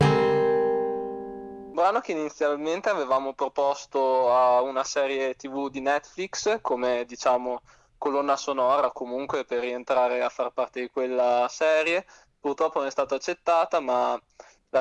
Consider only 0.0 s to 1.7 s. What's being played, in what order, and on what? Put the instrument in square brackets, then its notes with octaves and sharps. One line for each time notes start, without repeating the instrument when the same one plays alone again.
[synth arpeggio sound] D3 [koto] G3 C4 [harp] G#3 A#4 G#5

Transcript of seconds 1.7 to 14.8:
brano che inizialmente avevamo proposto a una serie TV di Netflix come, diciamo, colonna sonora comunque per rientrare a far parte di quella serie. Purtroppo non è stata accettata, ma la